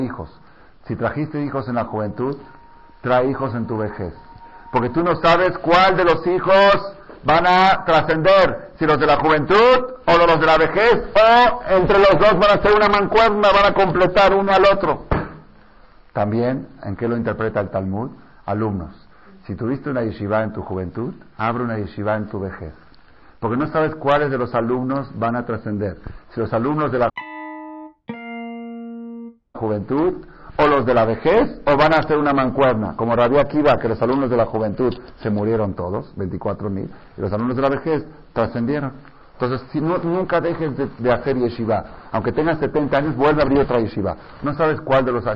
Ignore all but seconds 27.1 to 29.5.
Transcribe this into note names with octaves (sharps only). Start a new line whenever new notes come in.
D#4 A5 B5
A#3 F5